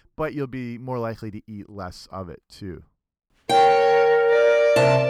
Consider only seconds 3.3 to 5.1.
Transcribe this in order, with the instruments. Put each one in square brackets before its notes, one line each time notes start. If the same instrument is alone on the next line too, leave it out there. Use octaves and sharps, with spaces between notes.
[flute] A#4 [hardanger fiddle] C#5 [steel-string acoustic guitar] G5
[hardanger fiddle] D5
[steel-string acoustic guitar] C3 A5